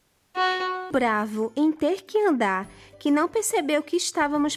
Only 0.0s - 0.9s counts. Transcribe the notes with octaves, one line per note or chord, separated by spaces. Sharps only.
F#4